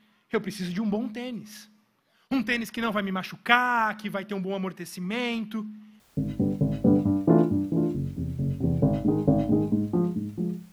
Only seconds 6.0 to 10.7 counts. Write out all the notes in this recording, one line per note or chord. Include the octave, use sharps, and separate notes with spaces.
G#1
G2 D3 G3 B3
G#1
G2 D3 G3 B3
G2
E3 A3 D4 F4
G2
E3 A3 D4 F4
F#1
E2 C3
F#1
E2 C3
G#1
G#2 D#3 G#3
G#1
G#2 D#3 G#3
G#2
F3 G#3
G#2
F3 G#3